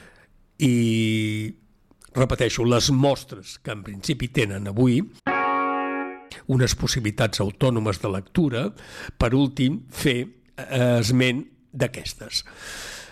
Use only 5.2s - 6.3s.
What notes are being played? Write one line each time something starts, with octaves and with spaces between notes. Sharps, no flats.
C#4 F#4 G#4 A#4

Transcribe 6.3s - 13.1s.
unes possibilitats autònomes de lectura, per últim, fer eh, esment d'aquestes.